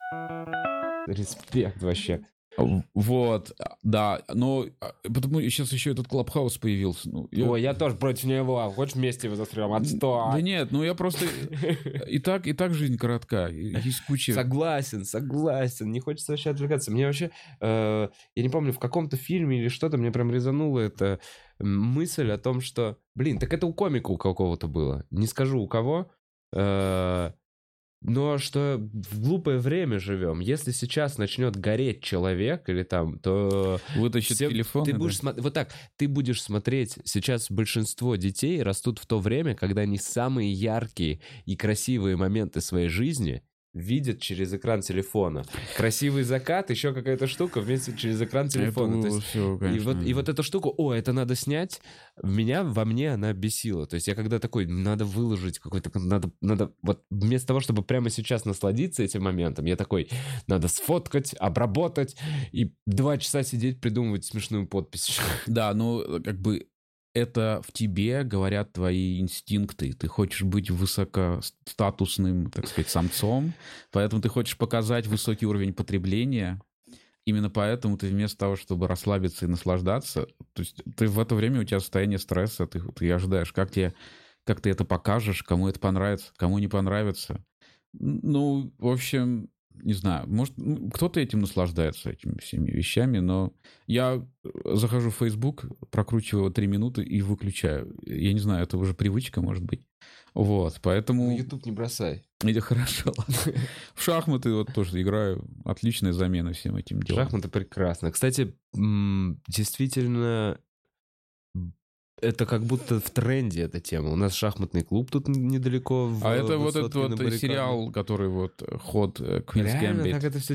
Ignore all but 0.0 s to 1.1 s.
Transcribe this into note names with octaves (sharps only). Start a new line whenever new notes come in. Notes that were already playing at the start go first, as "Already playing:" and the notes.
Already playing: F#5
E3
E3
E3
F#5
C#4 E5
E4